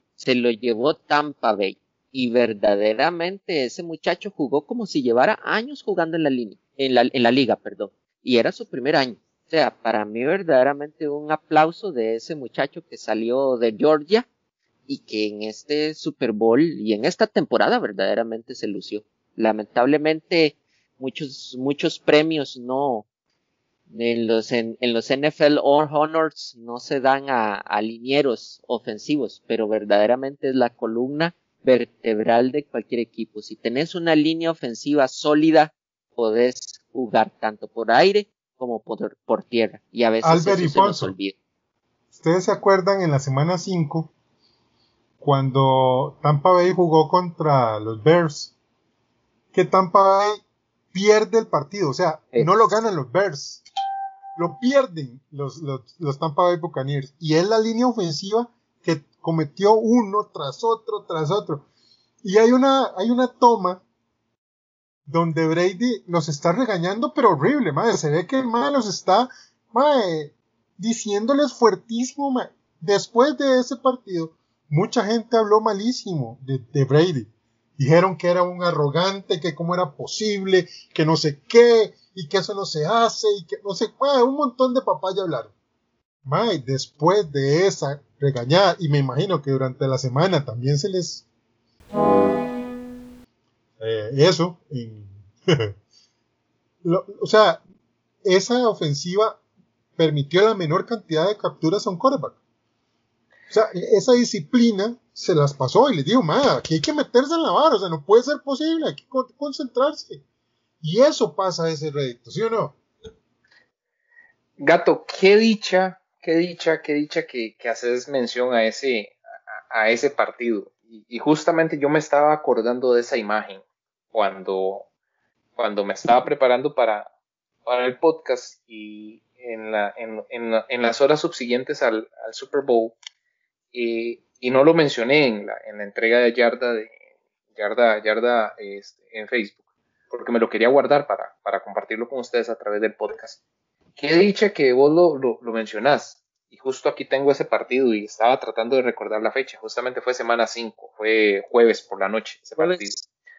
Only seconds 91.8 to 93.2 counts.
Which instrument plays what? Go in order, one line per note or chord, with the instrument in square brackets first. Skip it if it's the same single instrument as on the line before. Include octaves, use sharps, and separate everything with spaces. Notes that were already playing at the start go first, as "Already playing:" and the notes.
[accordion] G2 E3 G#3 [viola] B3